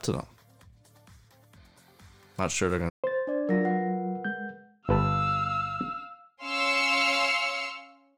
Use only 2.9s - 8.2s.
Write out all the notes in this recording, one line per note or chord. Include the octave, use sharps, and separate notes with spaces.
C5 A6
D4 D5
F#3 F4 A#4 F#5 A#6
A#4 B4 F#5
G#3 G6
G1 B4 F5 A5 E6
C#4 F5 C6 E6 F6 C#7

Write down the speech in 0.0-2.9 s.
to them. Not sure they're going